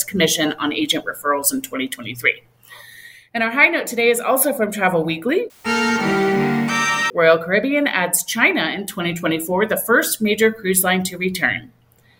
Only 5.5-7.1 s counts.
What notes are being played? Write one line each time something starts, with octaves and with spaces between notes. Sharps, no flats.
A#3 A4 A#4 F6 G6
D#3 E3 G3 G4 F#5
D3 A#3
A#5 D6 E6 G6